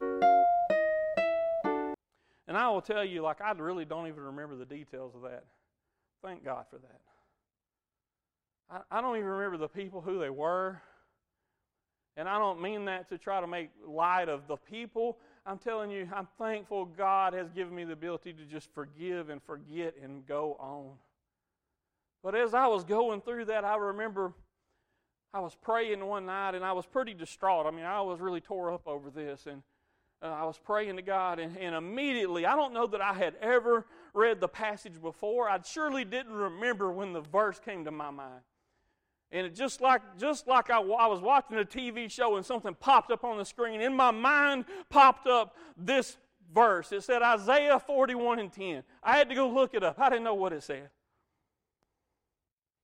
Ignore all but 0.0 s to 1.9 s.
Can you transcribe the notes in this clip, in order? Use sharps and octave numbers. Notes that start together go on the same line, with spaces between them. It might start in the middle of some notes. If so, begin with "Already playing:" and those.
Already playing: C#4 F#4 A#4
F5
D#5
E5
D4 F#4 A4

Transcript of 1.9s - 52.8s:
and I will tell you like I really don't even remember the details of that. Thank God for that. I, I don't even remember the people who they were. And I don't mean that to try to make light of the people. I'm telling you, I'm thankful God has given me the ability to just forgive and forget and go on. But as I was going through that, I remember I was praying one night and I was pretty distraught. I mean, I was really tore up over this. And uh, I was praying to God, and, and immediately, I don't know that I had ever read the passage before. I surely didn't remember when the verse came to my mind. And it just like just like I, I, was watching a TV show and something popped up on the screen, in my mind popped up this verse. It said Isaiah 41 and 10. I had to go look it up. I didn't know what it said.